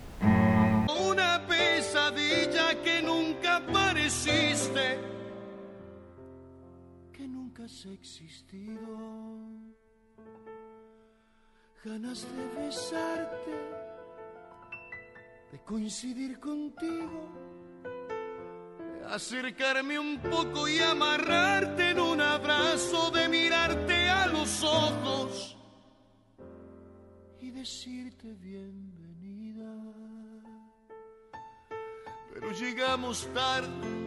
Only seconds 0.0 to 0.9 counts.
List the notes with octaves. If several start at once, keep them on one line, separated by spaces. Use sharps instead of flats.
F#2 A2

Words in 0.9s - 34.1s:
una pesadilla que nunca apareciste, que nunca has existido. Ganas de besarte, de coincidir contigo acercarme un poco y amarrarte en un abrazo, de mirarte a los ojos decirte bienvenida. Pero llegamos tarde,